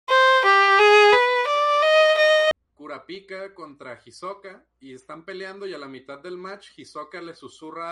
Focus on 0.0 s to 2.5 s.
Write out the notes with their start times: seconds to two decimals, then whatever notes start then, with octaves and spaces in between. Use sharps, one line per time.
0.09 C5
0.45 G4
0.79 G#4
1.13 B4
1.48 D5
1.82 D#5
2.17 D#5